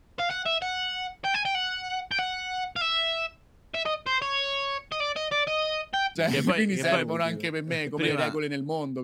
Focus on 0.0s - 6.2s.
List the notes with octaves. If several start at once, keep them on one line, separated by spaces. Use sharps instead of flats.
F5
F#5
E5
F#5
G5
G#5
G5
F#5
G5
F#5
F5
E5
E5
D#5
C5
C#5
D#5
D5
D#5
D5
D#5
G5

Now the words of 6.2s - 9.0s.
Cioè, Che poi- quindi che poi- servono anche per me come Prima- regole nel mondo